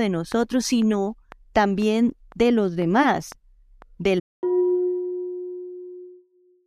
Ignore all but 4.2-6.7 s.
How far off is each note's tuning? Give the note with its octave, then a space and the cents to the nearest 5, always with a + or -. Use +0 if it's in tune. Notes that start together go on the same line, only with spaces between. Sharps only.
F#4 -45